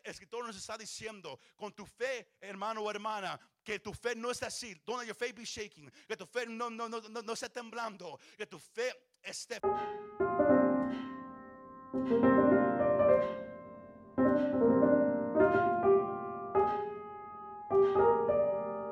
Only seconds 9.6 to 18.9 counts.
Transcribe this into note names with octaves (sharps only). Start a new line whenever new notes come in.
G#4
F4
D4
C4
C4
A#3
C4
D4
F4
D5
D5
C5
C4
D4
C4
A#3
C4
D4
D#4
F4
F4
G4
G#4
G4
G#4
A#4
D5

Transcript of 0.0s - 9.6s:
escritor nos está diciendo, con tu fe, hermano o hermana, que tu fe no está así. Don't your faith be shaking. Que tu fe no, no, no, no, esté temblando. Que tu fe esté